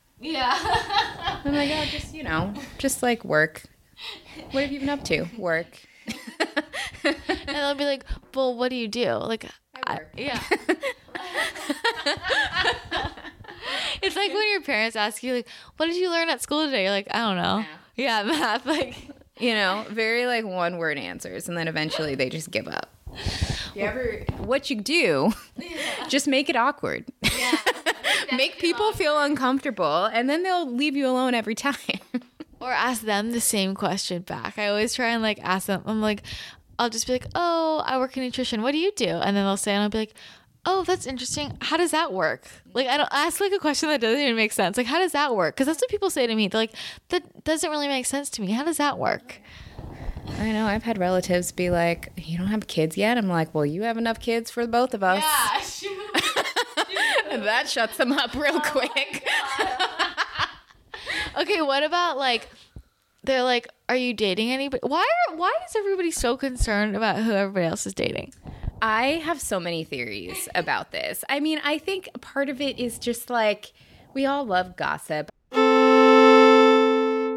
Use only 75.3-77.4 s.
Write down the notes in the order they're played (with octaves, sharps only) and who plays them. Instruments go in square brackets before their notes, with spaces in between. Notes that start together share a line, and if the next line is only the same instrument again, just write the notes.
[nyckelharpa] C4 A4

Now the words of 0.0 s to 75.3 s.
Yeah. I'm like, oh, just you know, just like work. What have you been up to? Work. and they'll be like, "Well, what do you do?" Like, I work. yeah. it's like when your parents ask you, like, "What did you learn at school today?" You're like, "I don't know." Math. Yeah, math. Like, You know, very like one word answers, and then eventually they just give up. You ever, what you do, just make it awkward. yeah. Make people feel uncomfortable, and then they'll leave you alone every time. or ask them the same question back. I always try and like ask them. I'm like, I'll just be like, "Oh, I work in nutrition. What do you do?" And then they'll say, and I'll be like, "Oh, that's interesting. How does that work?" Like I don't ask like a question that doesn't even make sense. Like, how does that work? Because that's what people say to me. They're like, "That doesn't really make sense to me. How does that work?" I know. I've had relatives be like, "You don't have kids yet." I'm like, "Well, you have enough kids for both of us." that shuts them up real oh quick. okay, what about like they're like, "Are you dating anybody?" Why are why is everybody so concerned about who everybody else is dating? I have so many theories about this. I mean, I think part of it is just like we all love gossip.